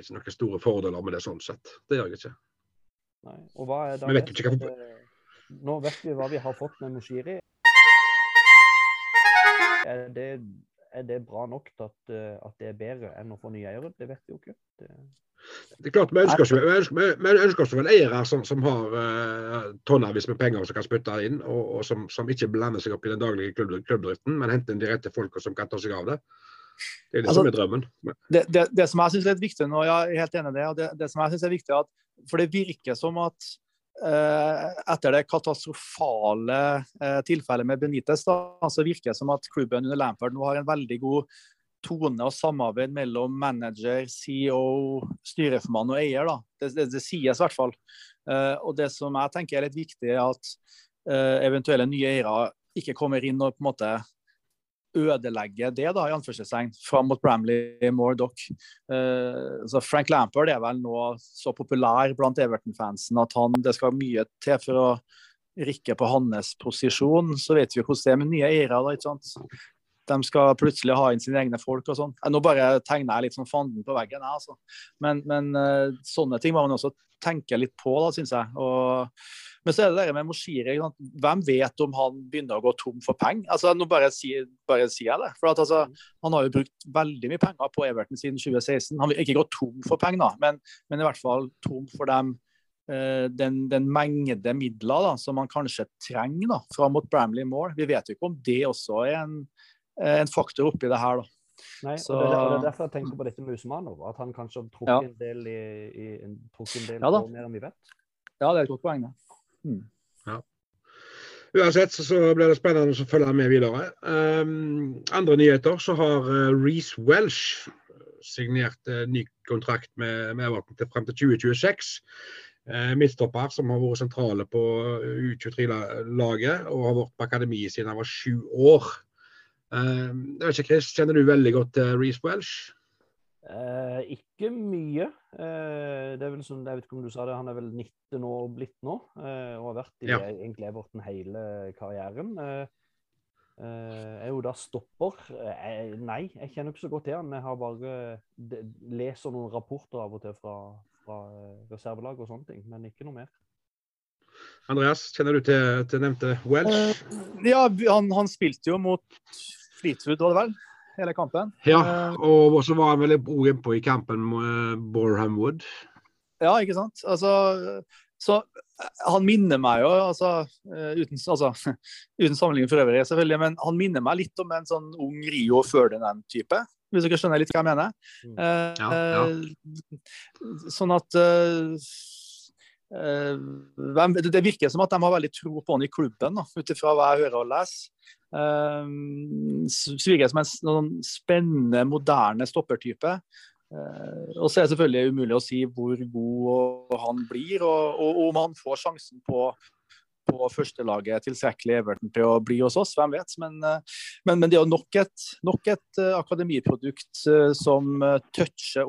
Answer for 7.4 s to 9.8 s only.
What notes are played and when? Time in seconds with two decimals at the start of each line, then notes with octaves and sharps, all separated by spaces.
7.65 A#5
7.75 C6
7.86 A#5
8.36 A#5
8.45 C6
9.15 A#5
9.25 G#5
9.35 F#5
9.45 G#4
9.60 F4